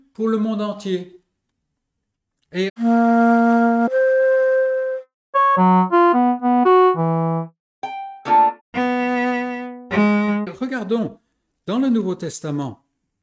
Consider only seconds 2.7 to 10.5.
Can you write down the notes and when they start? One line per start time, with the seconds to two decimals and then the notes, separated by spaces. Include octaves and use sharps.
2.78 A#3
3.91 C5
5.35 C#5
5.57 F#3
5.92 F4
6.14 B3
6.42 B3
6.65 F#4
6.97 E3
7.83 G5
8.25 A3 A#3 D4 F4 A4
8.74 B3
9.89 G#3